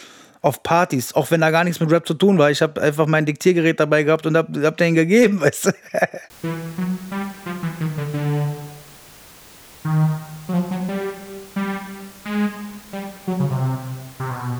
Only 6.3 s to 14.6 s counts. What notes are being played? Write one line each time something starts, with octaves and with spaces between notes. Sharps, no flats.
E3
F#3
G3
F3
E3
D#3
D3
D3
D#3
F#3
F3
F#3
G3
G3
G#3
G3
F#3
C#3
C3
C3
B2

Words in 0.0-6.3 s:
auf Partys, auch wenn da gar nichts mit Rap zu tun war. Ich habe einfach mein Diktiergerät dabei gehabt und habe hab den gegeben, weißt du?